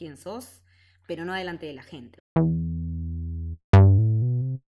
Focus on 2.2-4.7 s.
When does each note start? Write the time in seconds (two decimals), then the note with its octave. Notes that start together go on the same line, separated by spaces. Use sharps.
2.36 E2
3.73 G2
3.98 A2
4.22 B2
4.41 C3